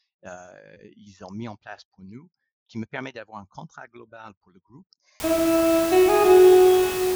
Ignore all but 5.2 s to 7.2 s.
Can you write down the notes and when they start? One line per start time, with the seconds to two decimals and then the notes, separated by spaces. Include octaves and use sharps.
5.24 E4
5.92 F#4
6.09 G#4
6.25 F#4